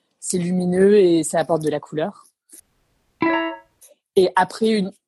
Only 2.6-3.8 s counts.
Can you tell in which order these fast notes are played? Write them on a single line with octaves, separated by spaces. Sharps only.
E4 E5 C#5 A#5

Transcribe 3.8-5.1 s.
Et après, une,